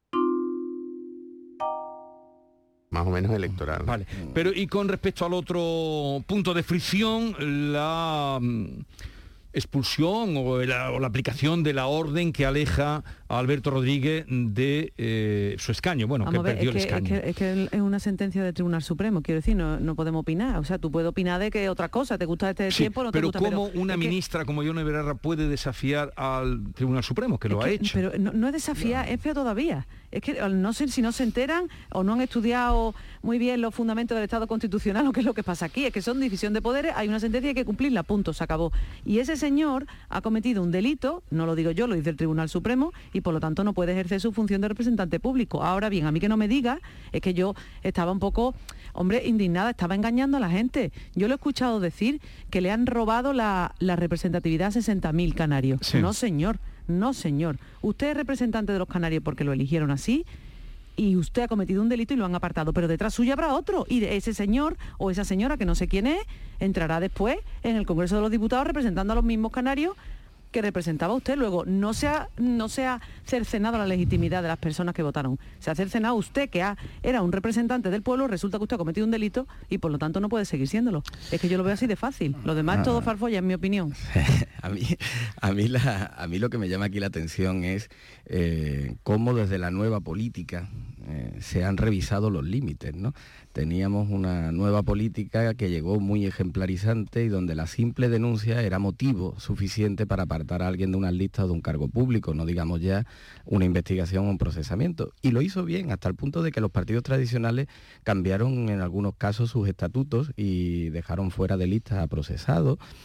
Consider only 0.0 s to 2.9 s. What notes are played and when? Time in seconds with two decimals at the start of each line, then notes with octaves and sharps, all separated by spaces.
0.13 C4 D#4 F4 C6 D6
1.60 D#5 F#5 G5 A#5 D6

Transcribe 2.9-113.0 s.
más o menos electoral. Vale. Pero y con respecto al otro punto de fricción, la expulsión o la, aplicación de la orden que aleja a Alberto Rodríguez de eh, su escaño, bueno, que perdió el escaño. Es que, es una sentencia del Tribunal Supremo, quiero decir, no, podemos opinar. O sea, tú puedes opinar de que otra cosa, te gusta este tiempo, no te pero gusta. ¿cómo una ministra como Yone Berarra puede desafiar al Tribunal Supremo, que lo ha hecho? Pero no, es desafiar, es feo todavía. Es que no sé si no se enteran o no han estudiado muy bien los fundamentos del Estado constitucional o qué es lo que pasa aquí. Es que son división de poderes, hay una sentencia y hay que cumplirla, punto, se acabó. Y ese señor ha cometido un delito, no lo digo yo, lo dice el Tribunal Supremo, y por lo tanto no puede ejercer su función de representante público. Ahora bien, a mí que no me diga, es que yo estaba un poco, hombre, indignada, estaba engañando a la gente. Yo lo he escuchado decir que le han robado la, la representatividad a 60.000 canarios. Sí. No, señor, no, señor. Usted es representante de los canarios porque lo eligieron así y usted ha cometido un delito y lo han apartado, pero detrás suyo habrá otro y ese señor o esa señora que no sé quién es entrará después en el Congreso de los Diputados representando a los mismos canarios que representaba usted. Luego, no se ha, no se ha cercenado la legitimidad de las personas que votaron. Se ha cercenado usted, que ha- era un representante del pueblo, resulta que usted ha cometido un delito y por lo tanto no puede seguir siéndolo. Es que yo lo veo así de fácil. Lo demás es todo Ah. farfolla, en mi opinión. A mí, a mí, la- a mí lo que me llama aquí la atención es eh, cómo desde la nueva política eh, se han revisado los límites. ¿no? Teníamos una nueva política que llegó muy ejemplarizante y donde la simple denuncia era motivo suficiente para apartar a alguien de una lista o de un cargo público, no digamos ya una investigación o un procesamiento. Y lo hizo bien hasta el punto de que los partidos tradicionales cambiaron en algunos casos sus estatutos y dejaron fuera de lista a procesados